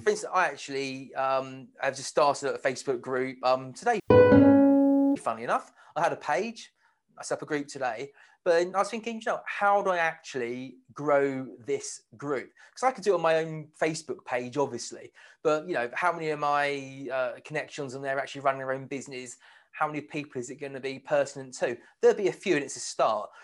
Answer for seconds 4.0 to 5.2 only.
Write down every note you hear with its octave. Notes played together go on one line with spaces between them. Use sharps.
B4
C#4